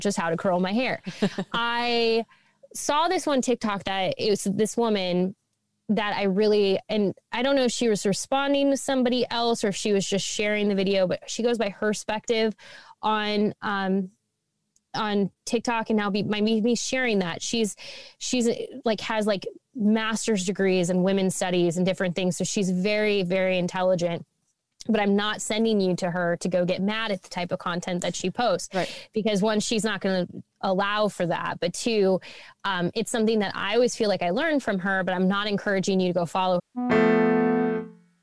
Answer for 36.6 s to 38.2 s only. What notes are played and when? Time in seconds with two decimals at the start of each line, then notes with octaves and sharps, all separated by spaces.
36.77 B3
36.90 F3 A3